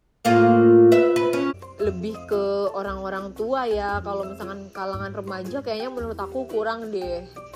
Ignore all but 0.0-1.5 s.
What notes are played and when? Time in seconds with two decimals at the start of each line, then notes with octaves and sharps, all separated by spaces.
0.25 A2 A#3 F4
0.92 B4 E5
1.16 B4
1.33 C#4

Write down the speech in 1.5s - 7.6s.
lebih ke orang-orang tua ya kalau misalkan kalangan remaja kayaknya menurut aku kurang deh